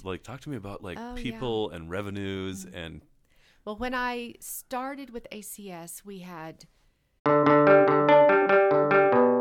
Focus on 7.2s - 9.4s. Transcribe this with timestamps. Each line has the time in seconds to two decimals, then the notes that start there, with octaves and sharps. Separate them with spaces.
7.26 D3
7.46 D3
7.67 G3
7.88 D3
8.09 D4
8.29 G3
8.49 G3
8.71 D3
8.91 G3
9.12 B2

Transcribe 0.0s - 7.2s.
like talk to me about like Oh, yeah. People and revenues and Well, when I started with ACS, we had,